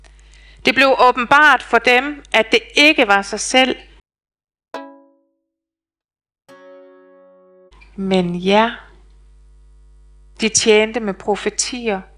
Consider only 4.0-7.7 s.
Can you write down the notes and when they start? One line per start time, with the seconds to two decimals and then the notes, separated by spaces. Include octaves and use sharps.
4.74 C#4 E4
6.49 F#3 C#4